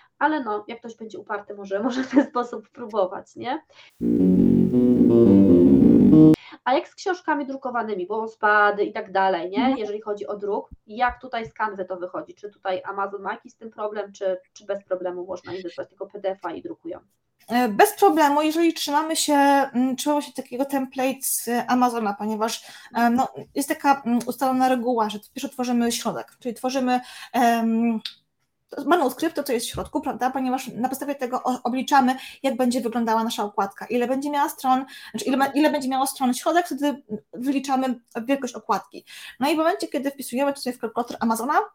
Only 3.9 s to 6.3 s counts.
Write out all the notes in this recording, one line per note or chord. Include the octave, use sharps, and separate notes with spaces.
A#1
F#2
F#1
B2
A#1
A#2
G2
F2
C#2
A#1
G1
D#3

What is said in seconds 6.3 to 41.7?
A jak z książkami drukowanymi, bo spady i tak dalej, nie? Mhm. Jeżeli chodzi o druk, jak tutaj z kanwy to wychodzi? Czy tutaj Amazon ma jakiś z tym problem, czy, czy bez problemu można im wysłać tylko PDF-a i drukują? E, bez problemu, jeżeli trzymamy się, mm, trzymamy się takiego template z Amazona, ponieważ e, no, jest taka mm, ustalona reguła, że pierwsze tworzymy środek, czyli tworzymy um, manuskrypt, to co jest w środku, prawda? Ponieważ na podstawie tego obliczamy, jak będzie wyglądała nasza okładka, ile będzie miała stron, znaczy ile, ile będzie miało stron środek, wtedy wyliczamy wielkość okładki. No i w momencie, kiedy wpisujemy tutaj w kalkulator Amazona,